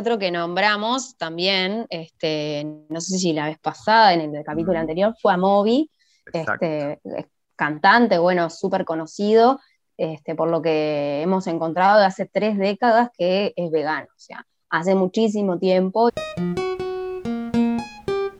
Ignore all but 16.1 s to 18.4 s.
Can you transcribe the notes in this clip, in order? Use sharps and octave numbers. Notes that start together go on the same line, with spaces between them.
D#5
F3
F#4
F#4
A#3
A#3
G#5
G4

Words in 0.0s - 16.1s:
otro que nombramos también, este, no sé si la vez pasada, en el capítulo anterior, fue a Moby, este, cantante, bueno, súper conocido, este, por lo que hemos encontrado de hace tres décadas que es vegano, o sea, hace muchísimo tiempo